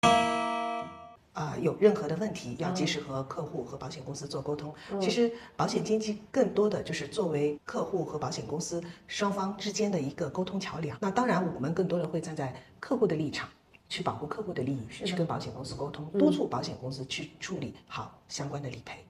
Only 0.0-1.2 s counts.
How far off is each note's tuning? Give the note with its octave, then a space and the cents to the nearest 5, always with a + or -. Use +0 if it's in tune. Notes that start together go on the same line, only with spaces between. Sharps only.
A#3 +0 E4 -10